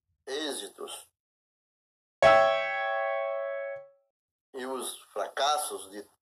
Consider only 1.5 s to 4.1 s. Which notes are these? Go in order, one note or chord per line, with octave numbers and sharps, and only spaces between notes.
C#5 E5 G5 E6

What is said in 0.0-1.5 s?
êxitos